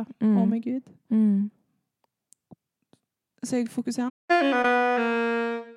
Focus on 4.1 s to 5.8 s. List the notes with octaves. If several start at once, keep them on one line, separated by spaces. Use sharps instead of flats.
F4
C#4
B3
B3
A#3